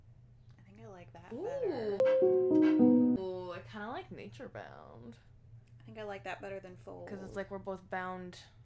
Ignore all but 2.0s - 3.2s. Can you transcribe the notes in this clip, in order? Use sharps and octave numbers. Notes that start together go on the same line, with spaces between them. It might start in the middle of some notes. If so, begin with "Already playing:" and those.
Already playing: C5
F#4
D#4
B3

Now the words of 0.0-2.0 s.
I think I like that better.